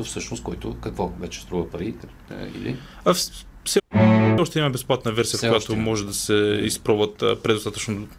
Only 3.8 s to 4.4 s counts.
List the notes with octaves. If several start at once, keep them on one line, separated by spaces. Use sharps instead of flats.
A2 F#3 A3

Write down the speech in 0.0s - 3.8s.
всъщност, който какво вече струва пари е, или? а, все